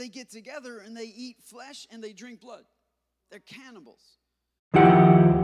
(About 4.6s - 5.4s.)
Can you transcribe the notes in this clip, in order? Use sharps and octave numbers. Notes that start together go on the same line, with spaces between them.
D#2 F3 E4 G4 F#5